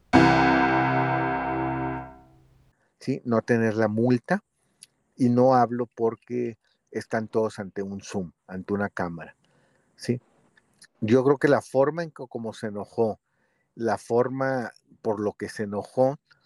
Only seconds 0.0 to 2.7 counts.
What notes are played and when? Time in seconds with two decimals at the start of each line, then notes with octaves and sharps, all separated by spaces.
0.13 C2 C3 E3